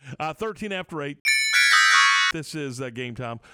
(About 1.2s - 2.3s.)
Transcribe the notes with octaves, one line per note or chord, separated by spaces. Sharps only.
A6 C#7 D7
F6 F#6 G#6 B6 C#7 D7
D#6 E6 F#6 G6 A#6 B6
C#6 D#6 F6 F#6 G#6 A#6